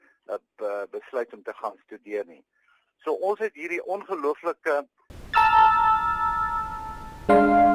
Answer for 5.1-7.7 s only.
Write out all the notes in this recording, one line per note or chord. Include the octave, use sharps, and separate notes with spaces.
A5 A#5 E6 F6 A6
G#3 D4 F5 C6